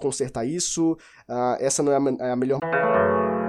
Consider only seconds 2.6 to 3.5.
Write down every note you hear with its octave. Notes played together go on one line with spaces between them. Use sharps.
E3
C#3
A3
F#2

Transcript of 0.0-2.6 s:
consertar isso, uh, essa não é a, é a, melhor